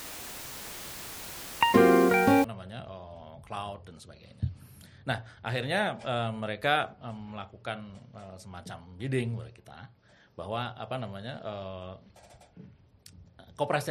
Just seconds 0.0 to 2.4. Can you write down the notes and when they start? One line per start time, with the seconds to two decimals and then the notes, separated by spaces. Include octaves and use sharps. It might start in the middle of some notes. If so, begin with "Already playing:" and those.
1.63 A#5
1.74 F#3 A#3 C4 F4 G4
2.11 A#4 G5
2.27 C#4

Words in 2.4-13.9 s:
namanya oh, cloud dan sebagainya. Nah akhirnya eh, mereka eh, melakukan eh, semacam bidding kepada kita bahwa apa namanya eh, Koperasi